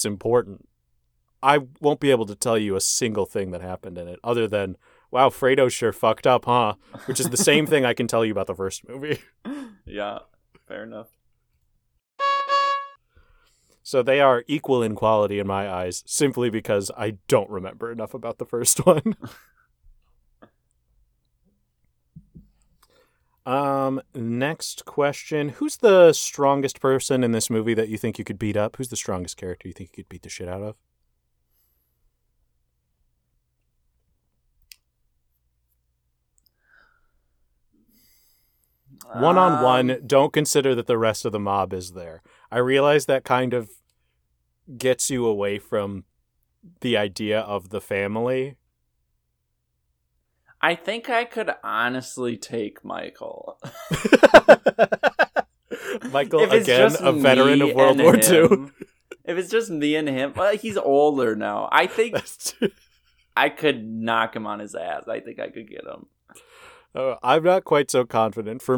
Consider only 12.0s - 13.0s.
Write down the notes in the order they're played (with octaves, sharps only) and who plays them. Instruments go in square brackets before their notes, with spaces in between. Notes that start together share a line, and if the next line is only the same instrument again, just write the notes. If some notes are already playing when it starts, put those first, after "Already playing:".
[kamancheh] C#5
C#5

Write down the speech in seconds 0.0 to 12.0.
important. I won't be able to tell you a single thing that happened in it other than wow, Fredo sure fucked up, huh? Which is the same thing I can tell you about the first movie. yeah, fair enough.